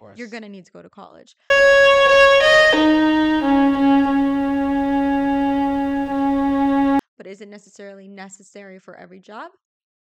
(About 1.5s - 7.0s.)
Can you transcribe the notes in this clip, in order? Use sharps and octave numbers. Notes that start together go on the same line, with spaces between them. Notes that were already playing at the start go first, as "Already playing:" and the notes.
Already playing: C#5
C#5
D#5
D#4
C#4
C#4
C#4
C#4